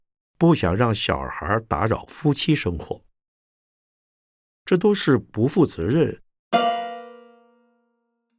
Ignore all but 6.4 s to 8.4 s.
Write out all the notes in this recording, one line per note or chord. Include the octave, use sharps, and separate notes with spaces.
A#3 B4 F5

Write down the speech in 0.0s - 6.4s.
不想让小孩打扰夫妻生活。这都是不负责任。